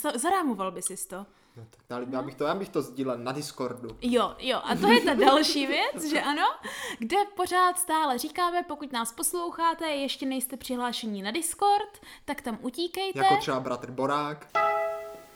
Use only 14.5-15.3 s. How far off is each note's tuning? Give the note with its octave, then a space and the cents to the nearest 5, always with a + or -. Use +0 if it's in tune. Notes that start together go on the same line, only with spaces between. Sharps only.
G#4 +0 E5 +0